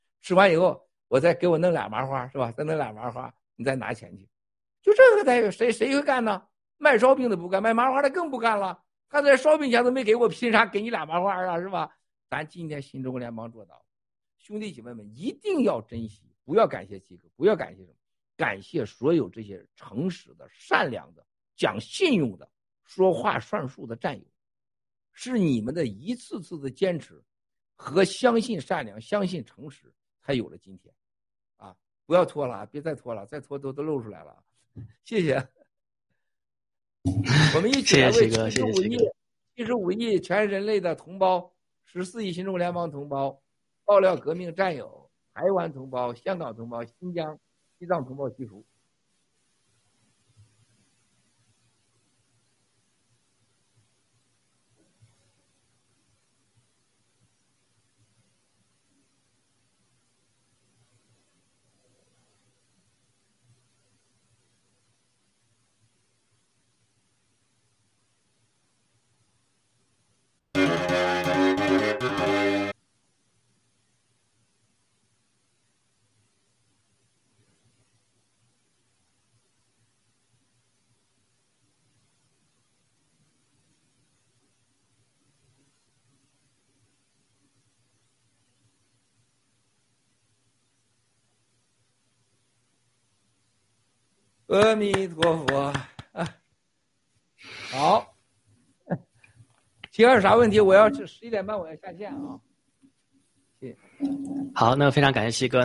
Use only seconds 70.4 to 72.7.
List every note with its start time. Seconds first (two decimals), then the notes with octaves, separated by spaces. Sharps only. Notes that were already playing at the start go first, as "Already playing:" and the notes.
70.55 F#2
70.66 E2
70.77 F2
70.89 F2
71.25 F2
71.33 F#2
71.57 G2
71.67 F#2
71.78 G#2
72.00 B2
72.09 G2
72.18 F2
72.26 G2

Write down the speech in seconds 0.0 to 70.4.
吃完以后我再给我弄俩麻花是吧？再弄俩麻花，你再拿钱去，就这个待遇，谁谁会干呢？卖烧饼的不干，卖麻花的更不干了。他这烧饼钱都没给我，凭啥给你俩麻花啊？是吧？咱今天新中国联邦做到，兄弟姐妹们一定要珍惜，不要感谢七哥，不要感谢什么，感谢所有这些诚实的、善良的、讲信用的、说话算数的战友，是你们的一次次的坚持和相信善良、相信诚实，才有了今天。啊，不要拖了，别再拖了，再拖都都露出来了。谢谢。我们一起来为七十五亿、七十五亿全人类的同胞。十四亿新中国联邦同胞、爆料革命战友、台湾同胞、香港同胞、新疆、西藏同胞祈福。